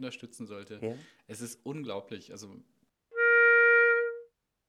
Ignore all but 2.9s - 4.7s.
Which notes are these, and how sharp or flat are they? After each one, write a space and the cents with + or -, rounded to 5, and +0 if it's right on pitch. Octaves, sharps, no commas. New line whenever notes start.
A#4 +15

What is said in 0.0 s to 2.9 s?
unterstützen sollte. Ja. Es ist unglaublich. Also